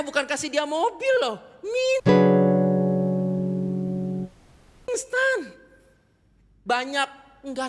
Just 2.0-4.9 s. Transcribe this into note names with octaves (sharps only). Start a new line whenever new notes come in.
C#3 F#3 D4 G#4 B4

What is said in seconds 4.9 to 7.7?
instan. Banyak, enggak